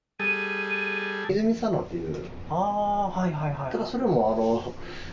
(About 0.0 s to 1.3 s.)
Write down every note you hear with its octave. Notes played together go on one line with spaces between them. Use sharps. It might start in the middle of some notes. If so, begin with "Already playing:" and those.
G3 G#4 A4 D#7